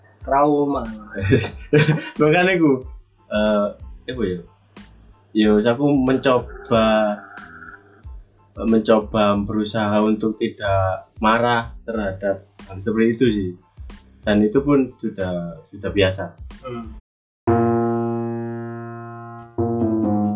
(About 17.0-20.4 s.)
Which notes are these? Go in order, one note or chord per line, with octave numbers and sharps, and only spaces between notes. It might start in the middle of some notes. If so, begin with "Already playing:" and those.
A#2
A#2
A2
G#2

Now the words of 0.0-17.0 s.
Trauma. makanya aku eh apa ya ya aku mencoba mencoba berusaha untuk tidak marah terhadap hal seperti itu sih dan itu pun sudah sudah biasa Hmm.